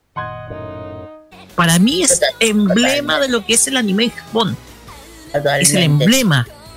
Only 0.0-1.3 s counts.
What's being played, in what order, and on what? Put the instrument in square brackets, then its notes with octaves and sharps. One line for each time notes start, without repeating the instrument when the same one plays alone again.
[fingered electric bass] F#1 A#2 D#3 [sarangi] D#5 [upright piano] F#5 C6 G#6
[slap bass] F#2 A2 [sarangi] D#4